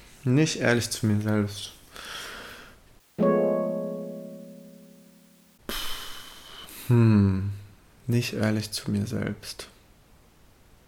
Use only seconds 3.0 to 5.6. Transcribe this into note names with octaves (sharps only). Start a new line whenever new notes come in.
F3 G#3 A3 B3 C#5